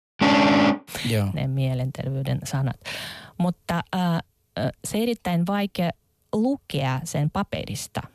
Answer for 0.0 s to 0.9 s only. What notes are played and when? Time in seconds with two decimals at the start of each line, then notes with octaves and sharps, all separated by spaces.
0.21 G#3 C#4 D4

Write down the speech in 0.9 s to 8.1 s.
Joo. ne mielenterveyden sanat. Mutta ää, se erittäin vaikea lukea sen paperista.